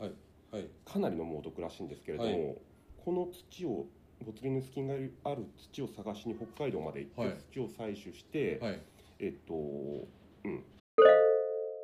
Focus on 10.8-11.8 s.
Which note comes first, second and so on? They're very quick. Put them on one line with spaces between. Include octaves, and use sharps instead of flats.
A4 C5 D#5 F5